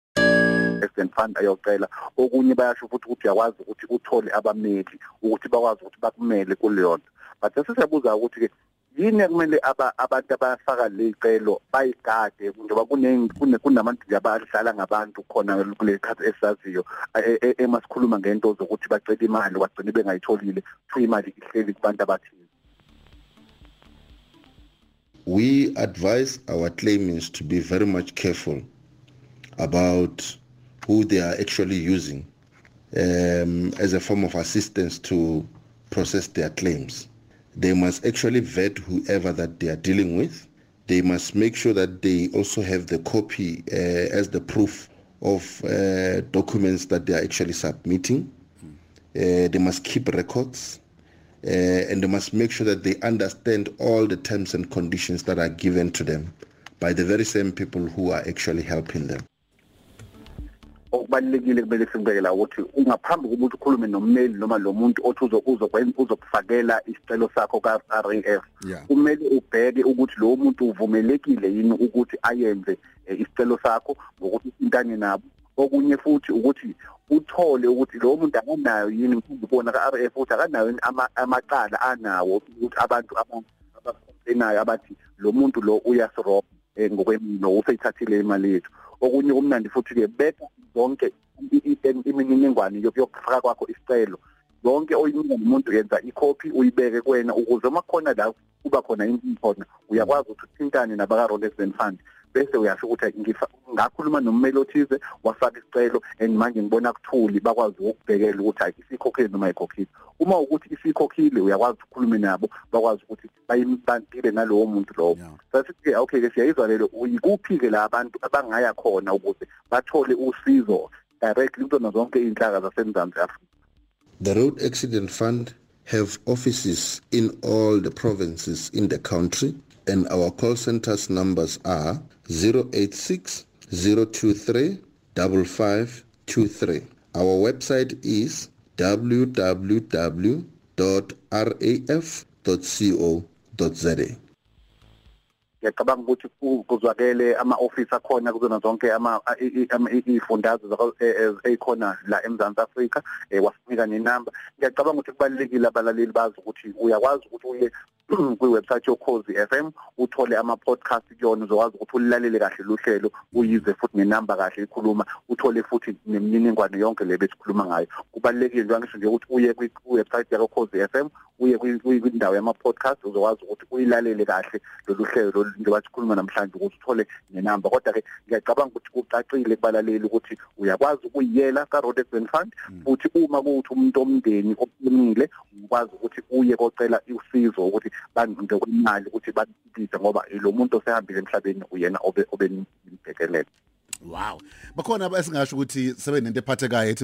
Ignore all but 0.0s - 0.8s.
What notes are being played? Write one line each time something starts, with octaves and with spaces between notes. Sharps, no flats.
A#1 D5 G#6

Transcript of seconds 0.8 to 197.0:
accident fund ayocela. Okunye bayasho futhi ukuthi uyakwazi ukuthi uthole abameli ukuthi bakwazi ukuthi bakumele kuleyo nto but sesiyabuza ukuthi-ke yini ekumele aba- abantu abafaka ley'celo bayigade njengoba kune- kune- kunabantu nje abadlala ngabantu khona kule khathi esisaziyo e- e- ema sikhuluma ngento zokuthi bacela imali bagcine bengayitholile kuthiwa imali ihleli kubantu abathile we advise our claimants to be very much careful about who they are actually using um, as a form of assistance to process their claims. They must actually vet whoever that they are dealing with. They must make sure that they also have the copy uh, as the proof of uh, documents that they are actually submitting. Uh, they must keep records uh, and they must make sure that they understand all the terms and conditions that are given to them by the very same people who are actually helping them. Okubalekile kumele simbeke la ukuthi ungaphambi kokuthi ukhulume nommeli noma lo muntu othi uzo- uzokwen- uzokufakela isicelo sakho ka-RAF Yeah. kumele ubheke ukuthi lo muntu uvumelekile yini ukuthi ayenze eh, isicelo sakho ngokuthi uthintane nabo okunye futhi ukuthi uthole ukuthi lo muntu akanayo yini mkhumbi kubona ka-RAF ukuthi akanayo yini ama- amaqala anawo ukuthi abantu aba- abacomplainayo abathi lo muntu lo uyasiroba um ngokwemino useyithathile imali yethu okunye kumnandi futhi-ke beka zonke i- i- imininingwane yok- yokufaka kwakho isicelo. Yonke oyinika nomuntu yenza ikhophi uyibeke kuwena ukuze uma kukhona la kuba khona inkinga khona uyakwazi ukuthi uthintane nabaka-road accident fund. Bese uyasho ukuthi ngifa- ngakhuluma nommeli othize wafaka isicelo and manje ngibona kuthuli bakwazi ukubhekela ukuthi hayi isikhokhile noma ayikhokhile. Uma ukuthi isikhokhile uyakwazi ukuthi ukhulume nabo bakwazi ukuthi bayimpantile nalowo muntu lowo. Yeah. sasithi okay-ke siyayizwa lelo yikuphi-ke la abantu abangaya khona ukuze bathole usizo directly kuzona zonke iy'nhlaka zasemzansi afrika? The Road Accident Fund have offices in all the provinces in the country. And our call centers numbers are 086 023 5523. Our website is www.raf.co.za. ngiyacabanga ukuthi ku- kuzwakele ama-ofisi akhona kuzona zonke ama- i- i- ama- i- iy'fundazwe zaka- e- e- ey'khona la emzansi afrika um wasinika nenamba ngiyacabanga ukuthi kubalulekile abalaleli bazi ukuthi uyakwazi ukuthi uye kwiwebsite yokhozi f m uthole ama-podcast kuyona uzokwazi ukuthi ulilalele kahle luhlelo uyizwe futhi nenamba kahle ikhuluma uthole futhi nemininingwane yonke le besikhuluma ngayo. Kubalulekile njengoba ngisho nje ukuthi uye kwi- kwiwebsite yakokhozi f m uye kwi- kwi- kwindawo yama-podcast uzokwazi ukuthi uyilalele kahle lolu hlelo lolu njengoba sikhuluma namhlanje ukuthi uthole nenamba. Kodwa-ke ngiyacabanga ukuthi kucacile kubalaleli ukuthi uyakwazi ukuyiyela ka-road accident fund futhi uma kuwuthi umuntu omndeni oqinile ukwazi ukuthi uye kocela usizo ukuthi banqinde kwimali ukuthi baphilise ngoba lo muntu osehambile emhlabeni uyena obe obe nimbhekelele wow. Bakhona esingasho ukuthi sebenento ephathekayo ethi